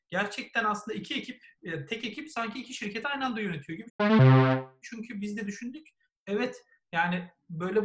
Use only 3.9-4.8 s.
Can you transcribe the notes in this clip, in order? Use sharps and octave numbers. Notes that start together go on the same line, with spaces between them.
G#3
A3
C3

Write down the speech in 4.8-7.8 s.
Çünkü biz de düşündük. Evet yani böyle